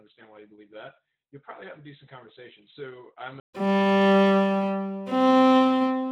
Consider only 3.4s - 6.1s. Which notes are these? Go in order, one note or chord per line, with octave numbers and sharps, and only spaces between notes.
G3
C4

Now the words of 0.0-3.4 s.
understand why you believe that, you'll probably have a decent conversation. So I'm